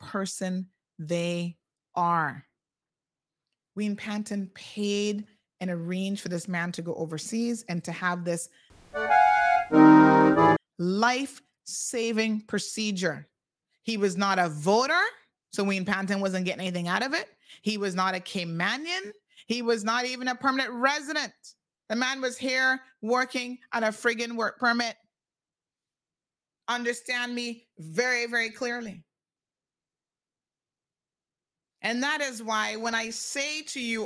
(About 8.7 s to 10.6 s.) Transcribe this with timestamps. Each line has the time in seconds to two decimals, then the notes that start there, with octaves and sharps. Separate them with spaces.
8.95 A3 D5 F#5
9.09 F5 F#5 G#5
9.72 D#3 G3 C4 D#4 A#4
10.36 D#2 A2 E3 E4 G#4 D5